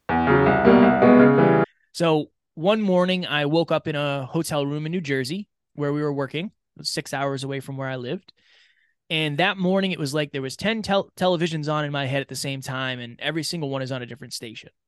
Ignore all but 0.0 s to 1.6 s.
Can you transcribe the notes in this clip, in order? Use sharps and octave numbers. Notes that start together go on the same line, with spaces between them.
E2
C#3 F#3
C2
B2 G3 A#3
C2
B2 G#3 B3
C#3
E3 G3